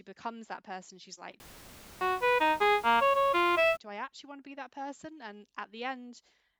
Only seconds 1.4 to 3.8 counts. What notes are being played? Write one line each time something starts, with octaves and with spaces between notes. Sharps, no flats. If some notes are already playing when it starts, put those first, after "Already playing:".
F#4
B4
D#4
G#4
A#3
C#5
C#5
F4
E5